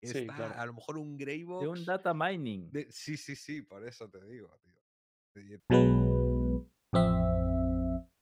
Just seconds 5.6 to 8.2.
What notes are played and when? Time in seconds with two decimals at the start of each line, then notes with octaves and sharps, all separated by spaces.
5.70 B1 B2 F#3 G#3 B3 B4
6.93 A1 F2 C4 E5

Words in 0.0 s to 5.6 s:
Sí, Está claro. a lo mejor un Greybox. De un data mining. De- sí, sí, sí, por eso te digo, tío.